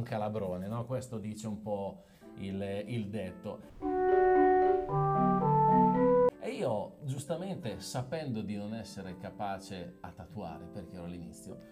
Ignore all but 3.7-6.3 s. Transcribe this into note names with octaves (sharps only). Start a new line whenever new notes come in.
D4 F#4
G4 D5
D4
G4 D5
D3 G4
F#3 B3
D3 A4
F#3 B3
C4 B4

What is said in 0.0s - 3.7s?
un calabrone, no? Questo dice un po' il, il detto.